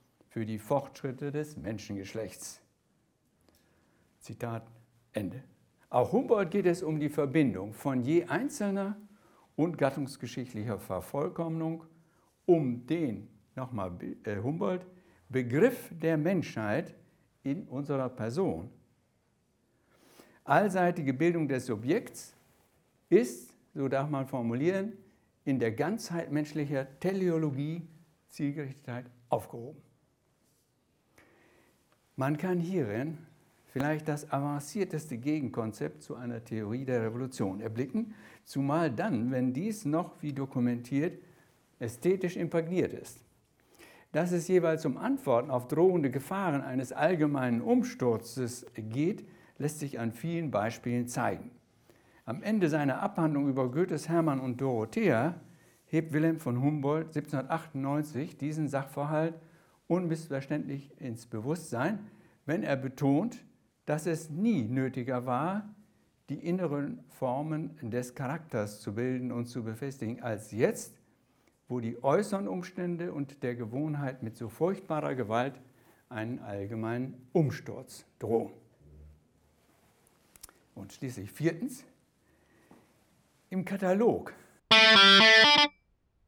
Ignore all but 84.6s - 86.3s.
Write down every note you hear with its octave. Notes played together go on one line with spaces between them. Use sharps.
A3
G3
A3
D4
D4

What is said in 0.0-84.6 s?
für die Fortschritte des Menschengeschlechts. Zitat Ende. Auch Humboldt geht es um die Verbindung von je einzelner und gattungsgeschichtlicher Vervollkommnung, um den, nochmal äh, Humboldt, Begriff der Menschheit in unserer Person Allseitige Bildung des Subjekts ist, so darf man formulieren, in der Ganzheit menschlicher Teleologie Zielgerichtetheit aufgehoben. Man kann hierin vielleicht das avancierteste Gegenkonzept zu einer Theorie der Revolution erblicken, zumal dann, wenn dies noch, wie dokumentiert, ästhetisch imprägniert ist. Dass es jeweils um Antworten auf drohende Gefahren eines allgemeinen Umsturzes geht, lässt sich an vielen Beispielen zeigen. Am Ende seiner Abhandlung über Goethes Hermann und Dorothea hebt Wilhelm von Humboldt 1798 diesen Sachverhalt unmissverständlich ins Bewusstsein, wenn er betont, dass es nie nötiger war, die inneren Formen des Charakters zu bilden und zu befestigen, als jetzt, wo die äußeren Umstände und der Gewohnheit mit so furchtbarer Gewalt einen allgemeinen Umsturz drohen. Und schließlich viertens, im Katalog